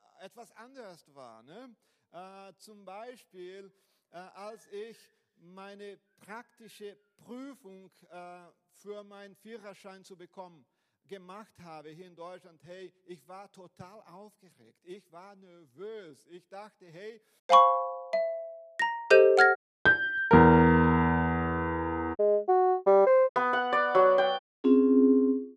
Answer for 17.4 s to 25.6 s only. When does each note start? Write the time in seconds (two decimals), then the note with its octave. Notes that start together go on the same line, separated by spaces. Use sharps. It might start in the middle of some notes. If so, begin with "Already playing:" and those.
17.49 C5 F5 G#5 B5 C#6
18.13 E5
18.79 A#5 A#6
19.10 G4 A4 C5 D#5 G6 D#7
19.37 F#5 F6 G#6 A#6
19.85 G6
20.31 E2 A#4
22.19 G#3
22.48 F#4
22.86 G3
23.07 C5
23.36 B3
23.53 F#5
23.73 D5
23.95 F#3
24.18 G5
24.64 C4 C#4 F4 G#4